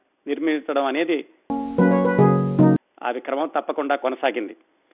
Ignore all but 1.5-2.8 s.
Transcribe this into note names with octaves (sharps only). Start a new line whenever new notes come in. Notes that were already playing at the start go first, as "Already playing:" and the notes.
Already playing: A#3 C#4
F#3 A#3 C#4 B4
C#5
B4
C#3 F#3 A#3 G#4
C#3 F#3 A#3 D#4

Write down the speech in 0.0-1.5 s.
నిర్మించడం అనేది